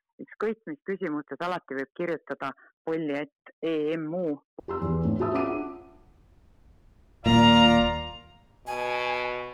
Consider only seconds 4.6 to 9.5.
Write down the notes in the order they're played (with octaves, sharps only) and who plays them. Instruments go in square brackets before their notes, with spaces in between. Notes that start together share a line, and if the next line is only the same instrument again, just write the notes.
[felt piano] G4 C6 E6
E2
A2
F#4 G#4 E5 A5 D#6 E6
C#4 D4 F4 F#5 D6 D#7
[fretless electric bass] D#1 A#2 [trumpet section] F4 D5 F5 [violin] A#5
[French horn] B2 [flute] G#5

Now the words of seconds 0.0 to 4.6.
ükskõik mis küsimustes alati võib kirjutada polli.emu.ee